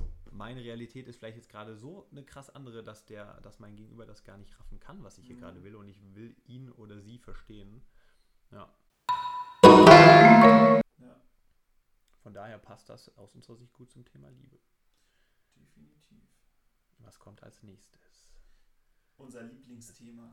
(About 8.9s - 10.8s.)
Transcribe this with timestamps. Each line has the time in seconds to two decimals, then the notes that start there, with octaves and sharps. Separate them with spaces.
9.09 B5
9.64 D#4 F#4 B4
9.87 D#3 E4 F4 G4 C#6
10.21 A3 A#3
10.41 A#4 C#5 C#6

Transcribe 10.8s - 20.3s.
ja. Von daher passt das aus unserer Sicht gut zum Thema Liebe. Definitiv. Was kommt als nächstes? Unser Lieblingsthema.